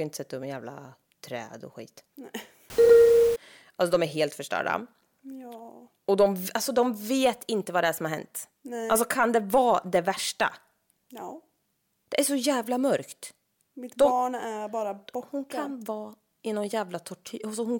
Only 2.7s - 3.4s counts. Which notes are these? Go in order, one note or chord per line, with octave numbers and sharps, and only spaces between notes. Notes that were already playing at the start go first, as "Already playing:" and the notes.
A#4
B4
A#4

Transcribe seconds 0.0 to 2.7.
inte sätta upp en jävla träd och skit. Nej.